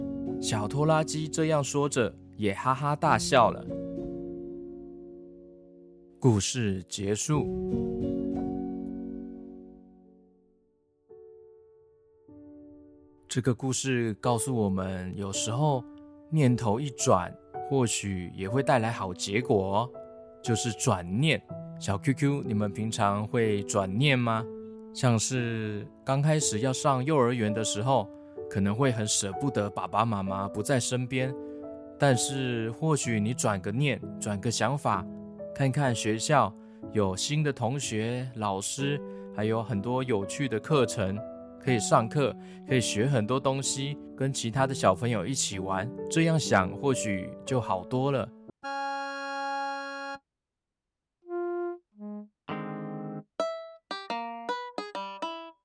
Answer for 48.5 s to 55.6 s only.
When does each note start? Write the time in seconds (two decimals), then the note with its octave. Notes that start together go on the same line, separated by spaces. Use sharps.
48.64 C#4 G#5 F6
51.25 F4
51.94 G#3
52.49 D3 D#3 G#3 C4
53.40 E5
53.91 G4
54.10 A#3
54.49 B4
54.78 G#4
54.95 G3
55.22 E4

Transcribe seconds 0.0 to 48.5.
小拖拉机这样说着，也哈哈大笑了。故事结束。这个故事告诉我们，有时候。念头一转，或许也会带来好结果哦。就是转念。小 QQ，你们平常会转念吗？像是刚开始要上幼儿园的时候，可能会很舍不得爸爸妈妈不在身边。但是或许你转个念，转个想法，看看学校有新的同学、老师，还有很多有趣的课程。可以上课，可以学很多东西，跟其他的小朋友一起玩。这样想或许就好多了。